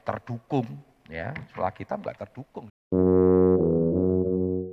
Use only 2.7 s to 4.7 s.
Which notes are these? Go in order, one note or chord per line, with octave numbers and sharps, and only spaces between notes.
F#2
E2
F#2
F#2